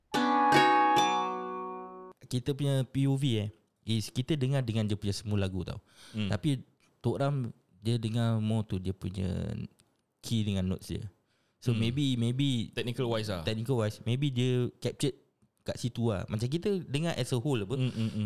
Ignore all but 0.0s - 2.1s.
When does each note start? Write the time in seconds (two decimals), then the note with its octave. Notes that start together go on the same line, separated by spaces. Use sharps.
0.14 B3 C#4 D4 G#5
0.52 D#4 F#4 C#5
0.96 F#3 D6